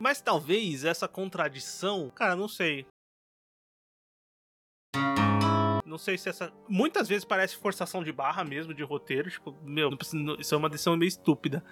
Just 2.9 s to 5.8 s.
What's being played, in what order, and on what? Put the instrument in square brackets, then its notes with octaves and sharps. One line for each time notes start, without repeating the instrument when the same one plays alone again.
[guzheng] C#3
G#2
E4